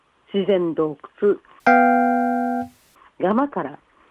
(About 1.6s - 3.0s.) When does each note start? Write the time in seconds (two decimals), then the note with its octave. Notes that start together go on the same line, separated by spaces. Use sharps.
1.67 B3 F5 G5